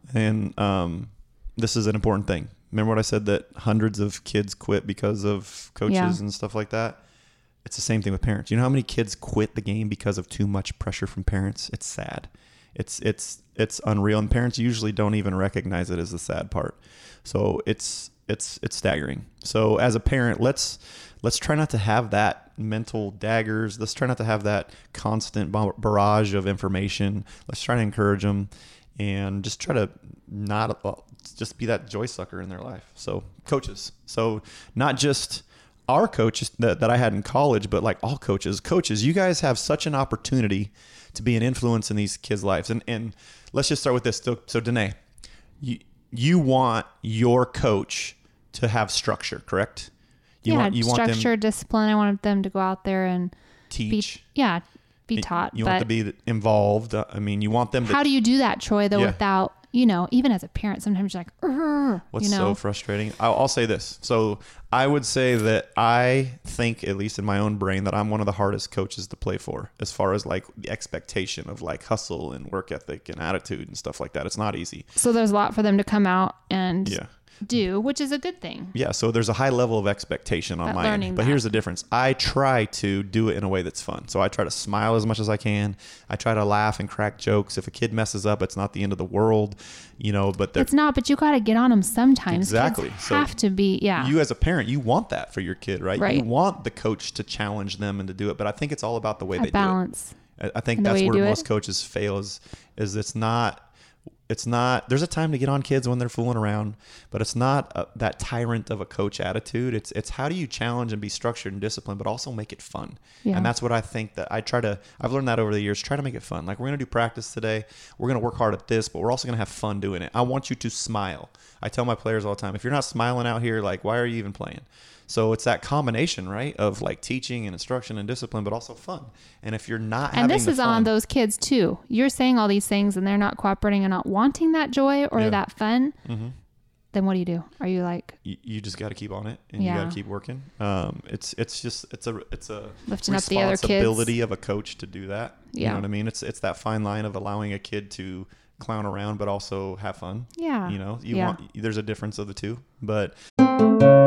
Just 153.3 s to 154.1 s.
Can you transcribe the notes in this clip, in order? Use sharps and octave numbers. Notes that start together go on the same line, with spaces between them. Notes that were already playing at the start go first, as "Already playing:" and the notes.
C4
A3
C#3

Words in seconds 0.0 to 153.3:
and um, this is an important thing. Remember what I said that hundreds of kids quit because of coaches Yeah. and stuff like that. It's the same thing with parents. You know how many kids quit the game because of too much pressure from parents? It's sad. It's it's it's unreal, and parents usually don't even recognize it as the sad part. So it's it's it's staggering. So as a parent, let's let's try not to have that mental daggers. Let's try not to have that constant barrage of information. Let's try to encourage them and just try to not uh, just be that joy sucker in their life. So coaches. So not just our coaches that, that I had in college, but like all coaches, coaches, you guys have such an opportunity to be an influence in these kids' lives. And and let's just start with this. So, so Danae, you you want your coach to have structure, correct? You yeah, want you want structure, them discipline. I want them to go out there and be teach. yeah, be taught. You want to be involved. I mean, you want them to. how do you do that, Troy? Though Yeah. without you know, even as a parent, sometimes you're like, What's you know, so frustrating? I'll, I'll say this. So I would say that I think, at least in my own brain, that I'm one of the hardest coaches to play for, as far as like the expectation of like hustle and work ethic and attitude and stuff like that. It's not easy. so there's a lot for them to come out and Yeah. Do, which is a good thing. Yeah, so there's a high level of expectation on But my end. But that. here's the difference. I try to do it in a way that's fun. So I try to smile as much as I can. I try to laugh and crack jokes. If a kid messes up, it's not the end of the world, you know, but It's not, but you got to get on them sometimes. Kids Exactly. So have to be, yeah. you as a parent, you want that for your kid, right? Right. You want the coach to challenge them and to do it, but I think it's all about the way a they balance. do it. I I think that's where most it. coaches fail is is it's not it's not there's a time to get on kids when they're fooling around, but it's not a, that tyrant of a coach attitude. It's it's how do you challenge and be structured and disciplined, but also make it fun. Yeah. And that's what I think that I try to I've learned that over the years. Try to make it fun. Like we're gonna do practice today. We're gonna work hard at this, but we're also gonna have fun doing it. I want you to smile. I tell my players all the time, if you're not smiling out here, like why are you even playing? So it's that combination, right, of like teaching and instruction and discipline, but also fun. And if you're not And this is on those kids too. You're saying all these things and they're not cooperating and not wanting that joy or Yeah. that fun. Then what do you do? Are you like you, you just got to keep on it and you got to keep working. Um, it's it's just it's a it's a Lifting up the other kids. responsibility of a coach to do that. You Yeah. know what I mean? It's it's that fine line of allowing a kid to clown around but also have fun. Yeah. You know, you Yeah. want there's a difference of the two, but